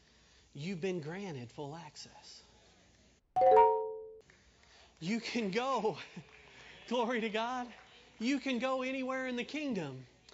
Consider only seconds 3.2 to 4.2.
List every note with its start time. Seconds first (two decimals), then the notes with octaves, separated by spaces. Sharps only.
3.36 F#5
3.41 C5
3.46 F#5
3.51 A4
3.57 A#5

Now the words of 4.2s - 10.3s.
You can go, glory to God, you can go anywhere in the kingdom,